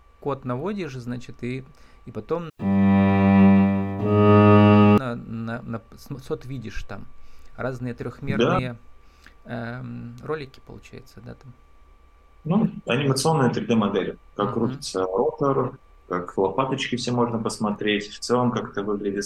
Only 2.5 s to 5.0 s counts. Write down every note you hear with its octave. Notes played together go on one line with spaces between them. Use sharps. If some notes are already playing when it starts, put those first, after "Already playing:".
G2 G3
G#2 G#3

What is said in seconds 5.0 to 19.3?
на, на, на сот видишь там разные трехмерные да. эм, ролики, получается, да, там. Ну, анимационные 3D-модели, как uh-huh. крутится ротор, как лопаточки все можно посмотреть, в целом как это выглядит